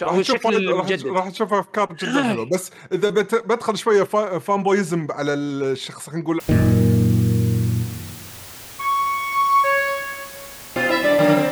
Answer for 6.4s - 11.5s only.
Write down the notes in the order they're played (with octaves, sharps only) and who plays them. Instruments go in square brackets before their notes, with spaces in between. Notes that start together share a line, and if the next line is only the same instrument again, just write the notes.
[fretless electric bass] F#2 A#2 D#3
[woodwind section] C#6
C#5
[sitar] B2 F4 C5
E4 E5
G2 D5
D3 F#3 A#3
C4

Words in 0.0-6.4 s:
شلون؟ الشكل المجدد راح تشوف أفكار جدا حلوة. بس إذا بت- بدخل شوية فا- fanboyism على الشخص خلينا نقول